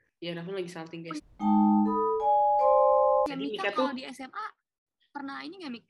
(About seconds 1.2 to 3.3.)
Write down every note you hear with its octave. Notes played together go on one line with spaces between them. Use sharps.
G#3 D#4 G5 A5
A4 B5 D#6
D5 G#5
C5 D5 G#5 C6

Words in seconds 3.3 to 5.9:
ya Tadi Mika Mika tuh kalau di SMA pernah ini nggak Mik?